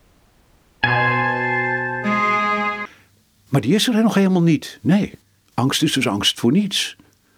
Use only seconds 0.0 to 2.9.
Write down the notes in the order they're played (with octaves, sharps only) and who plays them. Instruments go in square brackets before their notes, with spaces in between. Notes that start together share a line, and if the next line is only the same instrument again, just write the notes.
[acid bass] B2 [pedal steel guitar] C5 G#5 [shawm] A5
[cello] G#3 [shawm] G#4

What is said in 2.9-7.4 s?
Maar die is er nog helemaal niet. Nee, angst is dus angst voor niets.